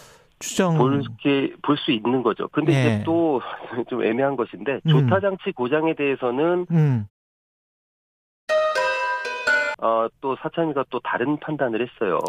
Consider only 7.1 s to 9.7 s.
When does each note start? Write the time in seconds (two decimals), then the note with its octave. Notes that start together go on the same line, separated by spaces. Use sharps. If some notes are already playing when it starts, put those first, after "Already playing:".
8.49 D#5 D#6 E6
8.75 C5 B5
9.25 B4
9.47 D4 F6 F#6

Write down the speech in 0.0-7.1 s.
추정 볼게 볼 수 있는 거죠. 근데 예. 이제 또 좀 애매한 것인데 음. 조타 장치 고장에 대해서는 음.